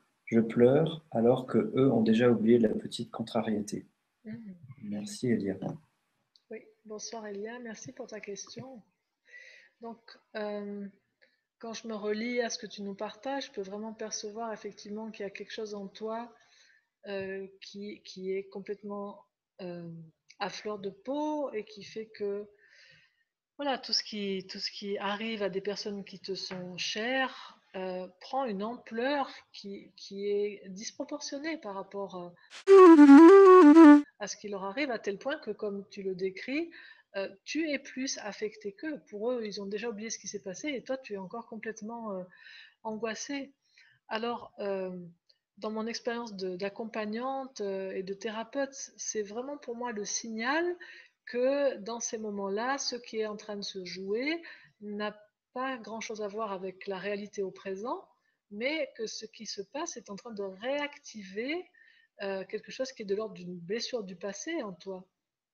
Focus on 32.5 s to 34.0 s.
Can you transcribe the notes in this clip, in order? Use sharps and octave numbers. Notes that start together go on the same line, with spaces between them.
G4
F#4
E4
D4
C#4
E4
G4
F#4
D4
E4
D4